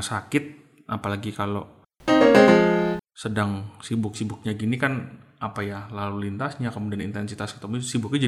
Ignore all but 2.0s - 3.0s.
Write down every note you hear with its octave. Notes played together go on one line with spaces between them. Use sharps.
C4 D#4
A#3 C#4
G#3 C4
F3 G#3